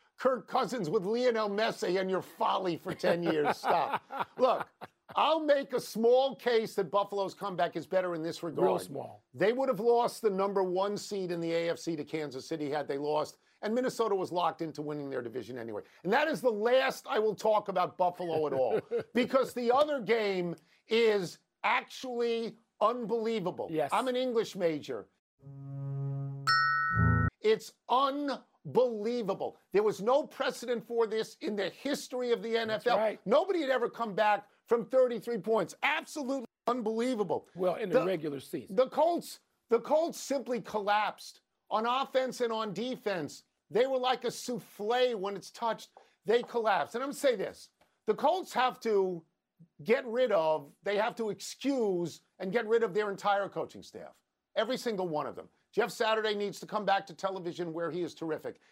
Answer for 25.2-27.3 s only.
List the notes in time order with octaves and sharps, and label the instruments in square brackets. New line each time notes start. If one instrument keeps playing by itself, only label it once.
[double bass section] C#3
[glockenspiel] E6 F#6 A#6
[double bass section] A1 E2